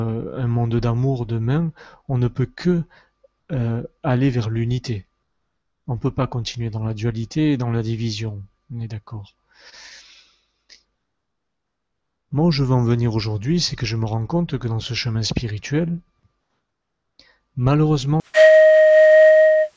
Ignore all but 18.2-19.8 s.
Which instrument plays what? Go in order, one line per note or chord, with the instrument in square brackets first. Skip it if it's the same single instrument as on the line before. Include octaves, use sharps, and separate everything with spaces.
[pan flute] D#5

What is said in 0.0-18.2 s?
euh, un monde d'amour demain, on ne peut que euh, aller vers l'unité. On ne peut pas continuer dans la dualité et dans la division. On est d'accord. Moi, où je veux en venir aujourd'hui, c'est que je me rends compte que dans ce chemin spirituel, malheureusement,